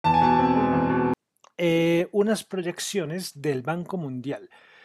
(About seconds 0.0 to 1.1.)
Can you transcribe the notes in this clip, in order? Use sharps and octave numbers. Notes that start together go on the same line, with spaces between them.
E2 A5
G#5
B2 A5
C4
G#3
E2
B2